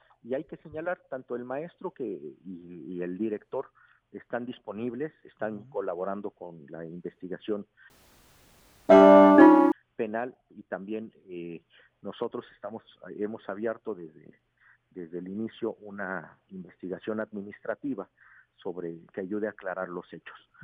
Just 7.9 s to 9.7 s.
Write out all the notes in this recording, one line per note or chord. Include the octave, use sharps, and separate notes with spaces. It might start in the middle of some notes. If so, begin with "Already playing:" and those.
G3 D4 E5
C#4 D#4 F4